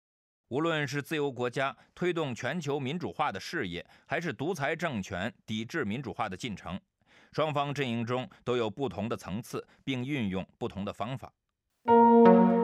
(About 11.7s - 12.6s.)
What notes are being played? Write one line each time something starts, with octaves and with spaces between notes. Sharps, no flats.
A#3 A#4
F#3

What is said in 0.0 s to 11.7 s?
无论是自由国家推动全球民主化的事业，还是独裁政权抵制民主化的进程，双方阵营中都有不同的层次，并运用不同的方法。